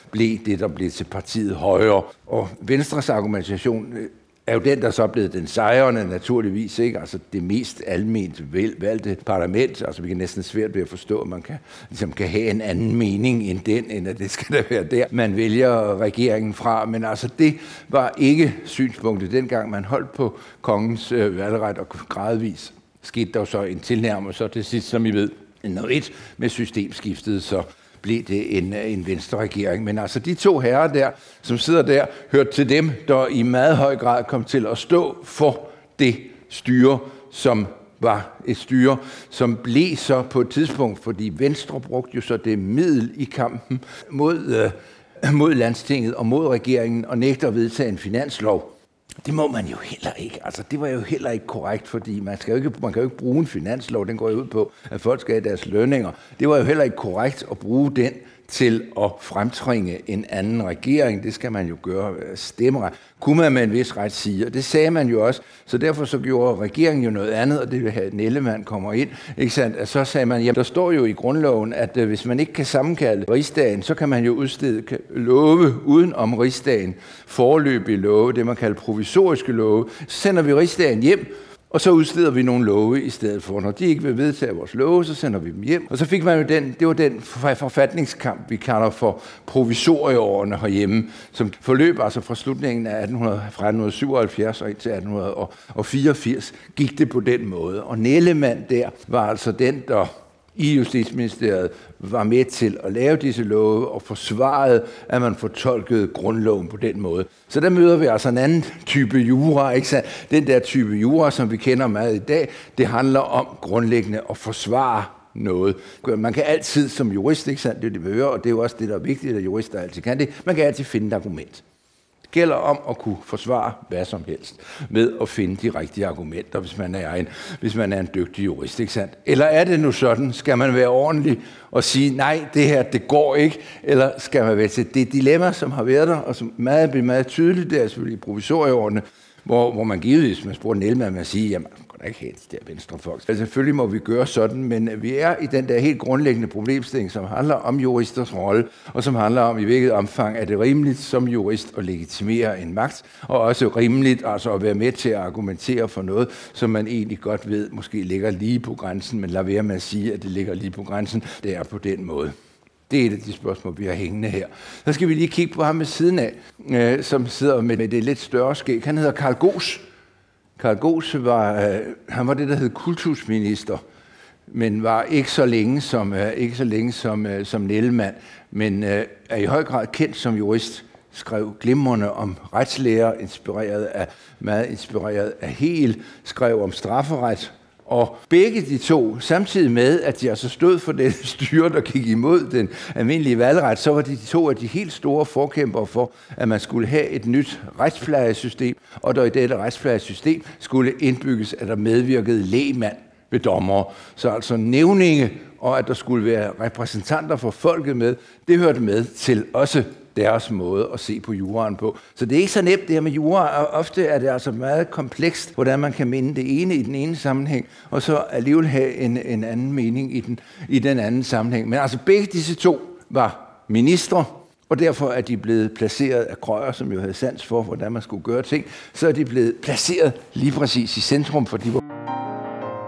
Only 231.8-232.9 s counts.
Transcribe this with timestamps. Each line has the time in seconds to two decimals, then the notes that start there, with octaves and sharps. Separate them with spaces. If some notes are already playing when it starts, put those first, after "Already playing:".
Already playing: D3
231.89 A#2
232.07 C4 G5 A#5
232.25 G#3
232.44 A#2
232.61 G#2 C5